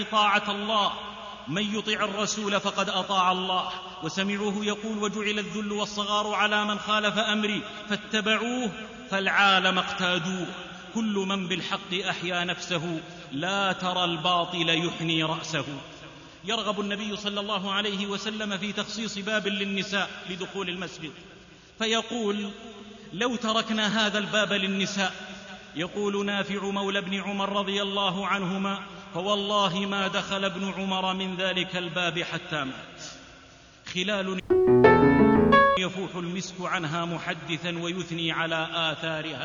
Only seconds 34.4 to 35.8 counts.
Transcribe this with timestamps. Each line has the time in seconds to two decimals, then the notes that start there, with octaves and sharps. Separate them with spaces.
34.50 F#4
34.67 B2
34.84 E2 A4
35.01 C#3
35.19 A3
35.35 E2
35.52 C#5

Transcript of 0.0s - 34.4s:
طاعة الله من يطع الرسول فقد أطاع الله. وسمعوه يقول وجعل الذل والصغار على من خالف أمري فاتبعوه فالعالم اقتادوه. كل من بالحق أحيا نفسه لا ترى الباطل يحني رأسه. يرغب النبي صلى الله عليه وسلم في تخصيص باب للنساء لدخول المسجد. فيقول لو تركنا هذا الباب للنساء. يقول نافع مولى ابن عمر رضي الله عنهما فوالله ما دخل ابن عمر من ذلك الباب حتى مات. خلال